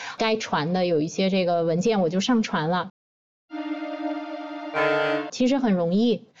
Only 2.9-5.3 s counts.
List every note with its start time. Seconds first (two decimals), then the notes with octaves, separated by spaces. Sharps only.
3.48 D4 D#4 F5
4.74 D3 D#3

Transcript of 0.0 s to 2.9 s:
该传的有一些这个文件我就上传了。